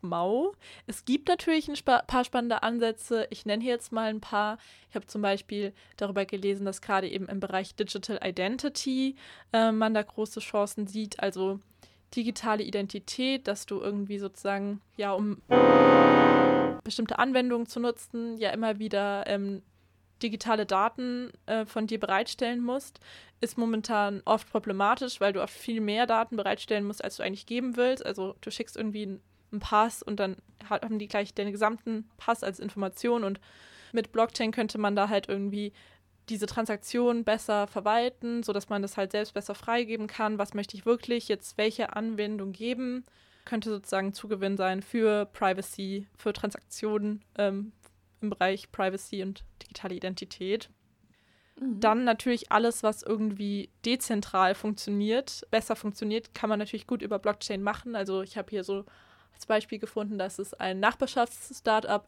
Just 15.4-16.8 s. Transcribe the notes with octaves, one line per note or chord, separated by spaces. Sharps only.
G2 C#3 F3 B3 C4 D#4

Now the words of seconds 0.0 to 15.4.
mau. Es gibt natürlich ein paar spannende Ansätze. Ich nenne hier jetzt mal ein paar. Ich habe zum Beispiel darüber gelesen, dass gerade eben im Bereich Digital Identity äh, man da große Chancen sieht. Also digitale Identität, dass du irgendwie sozusagen, ja, um